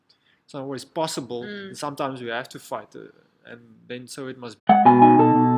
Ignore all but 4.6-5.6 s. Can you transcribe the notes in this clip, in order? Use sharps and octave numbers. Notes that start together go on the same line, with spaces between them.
G#3 F#5
B2 G#5
D#4 G#5
B2 A4
B2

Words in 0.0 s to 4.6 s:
it's not always possible. Mm. Sometimes we have to fight, uh, and then so it must